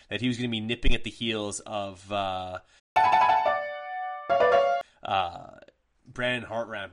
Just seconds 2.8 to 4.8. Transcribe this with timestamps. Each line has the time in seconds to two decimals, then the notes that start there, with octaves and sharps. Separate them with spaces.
2.96 F#5 A5
3.04 G#5 B5
3.12 F#5 A5
3.21 G#5 B5
3.29 F#5 A5
3.46 D5 F#5
4.30 C#5 F5
4.40 B4 D5
4.51 C#5 F5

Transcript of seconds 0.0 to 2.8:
that he was going to be nipping at the heels of uh,